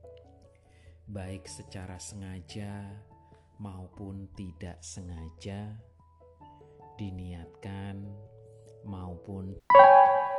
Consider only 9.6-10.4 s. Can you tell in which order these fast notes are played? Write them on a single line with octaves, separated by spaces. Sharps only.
B5 C#5 G5 G#5